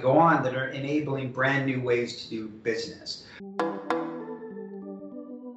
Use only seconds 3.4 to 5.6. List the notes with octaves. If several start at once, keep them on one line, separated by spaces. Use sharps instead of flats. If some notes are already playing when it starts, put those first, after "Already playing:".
Already playing: G3
E3 D4
E3 B3
A4
G3
D4
B3